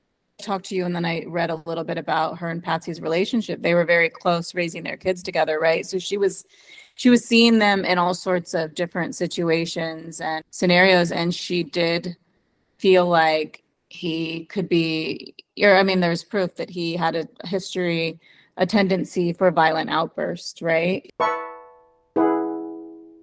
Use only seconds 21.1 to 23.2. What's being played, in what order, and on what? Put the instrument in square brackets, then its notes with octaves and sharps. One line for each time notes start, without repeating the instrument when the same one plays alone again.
[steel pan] B4 E5 A5 C#6
E4 G#4 B4 F#5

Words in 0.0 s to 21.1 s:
talked to you and then I read a little bit about her and Patsy's relationship. They were very close raising their kids together, right? So she was she was seeing them in all sorts of different situations and scenarios and she did feel like he could be or I mean there's proof that he had a history a tendency for violent outbursts, right?